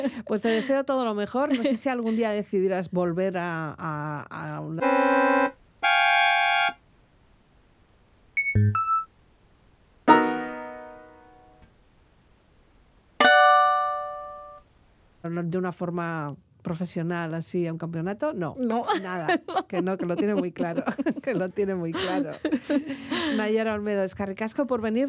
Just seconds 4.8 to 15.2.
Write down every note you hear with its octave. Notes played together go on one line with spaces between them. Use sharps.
C4 C#4 B4 C5
F5 G5 G#5 C#6 F6
C#7
G#2
E6
B3 D#4 F#4 A#4 A#5 E6
D5 F#5